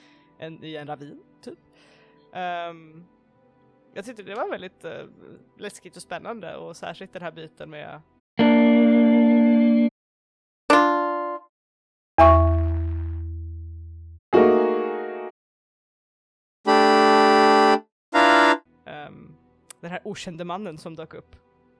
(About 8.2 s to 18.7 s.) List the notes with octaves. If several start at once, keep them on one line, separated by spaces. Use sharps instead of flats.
A#3 D4
D4 F4
E2 E5 C#6
A3 A#3 D#4 F#4 G#4
A3 D4 G4 B5
D4 E4 F4 B4 F5 A#5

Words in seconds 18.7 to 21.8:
um, den här okände mannen som dök upp.